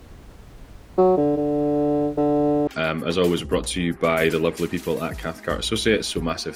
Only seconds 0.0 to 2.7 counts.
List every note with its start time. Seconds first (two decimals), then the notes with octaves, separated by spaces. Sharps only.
0.97 F#3
1.17 D3
1.37 D3
2.17 D3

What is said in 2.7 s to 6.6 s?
Um, as always, brought to you by the lovely people at Cathcart Associates, so massive